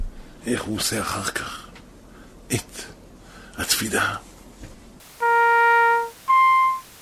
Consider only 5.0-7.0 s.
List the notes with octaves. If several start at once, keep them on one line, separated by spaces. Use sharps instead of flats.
A#4
C6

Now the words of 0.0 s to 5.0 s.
איך הוא עושה אחר כך את התפילה.